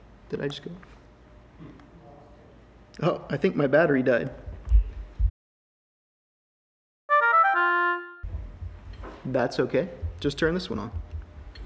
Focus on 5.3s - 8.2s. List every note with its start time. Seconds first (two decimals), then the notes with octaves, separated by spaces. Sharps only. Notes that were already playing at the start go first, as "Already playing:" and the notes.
7.10 D5
7.22 A#4
7.33 E5
7.44 G5
7.55 F4